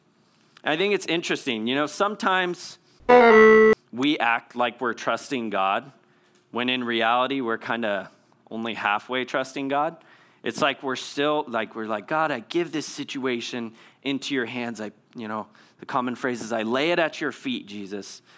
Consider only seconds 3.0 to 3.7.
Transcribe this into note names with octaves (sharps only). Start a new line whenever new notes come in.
B3
A#3
A3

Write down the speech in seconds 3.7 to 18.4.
we act like we're trusting God when in reality we're kind of only halfway trusting God. It's like we're still like we're like God, I give this situation into your hands. I, you know, the common phrase is I lay it at your feet, Jesus,